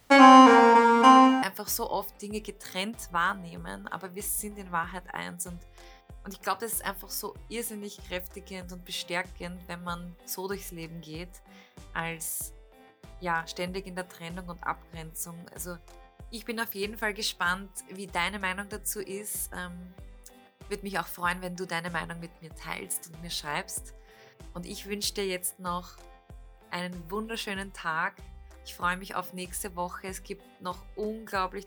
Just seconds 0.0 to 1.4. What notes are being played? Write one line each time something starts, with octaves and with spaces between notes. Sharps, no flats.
C#4
C4
A#3
A#3
C4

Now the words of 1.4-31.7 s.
einfach so oft Dinge getrennt wahrnehmen, aber wir sind in Wahrheit eins und und ich glaube, das ist einfach so irrsinnig kräftigend und bestärkend, wenn man so durchs Leben geht, als ja, ständig in der Trennung und Abgrenzung. Also ich bin auf jeden Fall gespannt, wie deine Meinung dazu ist. Ähm, Würde mich auch freuen, wenn du deine Meinung mit mir teilst und mir schreibst. Und ich wünsche dir jetzt noch einen wunderschönen Tag. Ich freue mich auf nächste Woche. Es gibt noch unglaublich